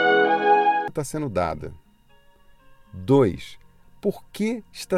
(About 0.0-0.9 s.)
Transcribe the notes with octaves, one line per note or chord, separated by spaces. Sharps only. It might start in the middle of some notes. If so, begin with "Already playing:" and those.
Already playing: E3 G#3 C#4 F#5
G#5